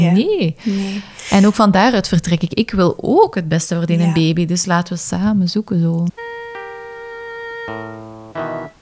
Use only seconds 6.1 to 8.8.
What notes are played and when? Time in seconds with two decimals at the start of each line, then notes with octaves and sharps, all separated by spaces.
6.18 A#4
6.55 G4
7.68 A2
8.35 B2 D#3 E3 E5